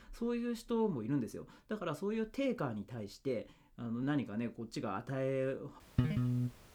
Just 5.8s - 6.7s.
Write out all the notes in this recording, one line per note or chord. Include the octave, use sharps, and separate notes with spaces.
B2
D#3
G#3
B2